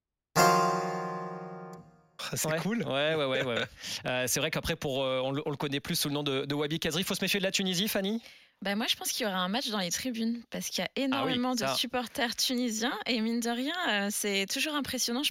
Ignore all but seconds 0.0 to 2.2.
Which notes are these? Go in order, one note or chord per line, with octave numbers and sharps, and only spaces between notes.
D#3 F3 F#3 F4 C5 F5